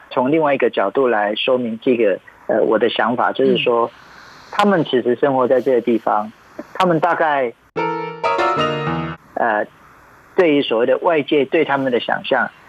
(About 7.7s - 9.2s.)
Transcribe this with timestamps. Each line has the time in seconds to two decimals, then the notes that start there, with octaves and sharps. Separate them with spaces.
7.76 E3 A4 A#4
8.24 A#4 C#5 E5 C#6 D#6
8.38 F4 F#4 D5 A#5 E6
8.56 D3 A#3 D#5 D#6 F7
8.87 E2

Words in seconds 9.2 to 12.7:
呃，对于所谓的外界对他们的想象，